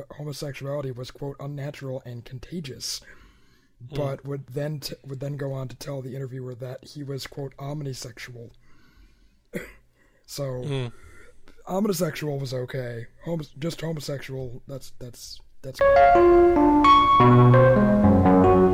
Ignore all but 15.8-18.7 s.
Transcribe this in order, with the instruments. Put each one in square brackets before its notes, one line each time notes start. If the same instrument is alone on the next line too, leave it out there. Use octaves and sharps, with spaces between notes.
[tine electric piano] C#5
F5
F4
D4
C#6
B2
C5
G#3
F#2
F#2
F#4